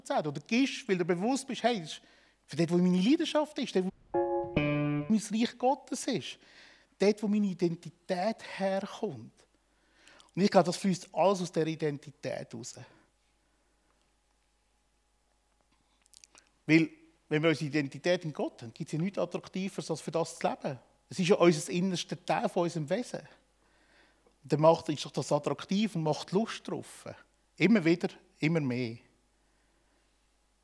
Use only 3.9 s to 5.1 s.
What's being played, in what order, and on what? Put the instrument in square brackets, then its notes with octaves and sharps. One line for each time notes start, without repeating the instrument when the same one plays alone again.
[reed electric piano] F4 C#5 G#5
[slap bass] D3 [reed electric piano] D5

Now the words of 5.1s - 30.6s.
mein Reich Gottes ist. Dort, wo meine Identität herkommt. Und ich glaube, das fließt alles aus der Identität raus. Weil, wenn wir unsere Identität in Gott haben, gibt es ja nichts Attraktiveres, als für das zu leben. Es ist ja unser innerster Teil von unserem Wesen. Und dann macht, ist doch das attraktiv und macht Lust drauf. Immer wieder, immer mehr.